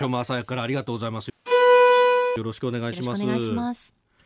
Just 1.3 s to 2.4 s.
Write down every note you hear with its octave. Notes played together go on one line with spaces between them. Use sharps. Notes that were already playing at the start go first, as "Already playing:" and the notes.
B4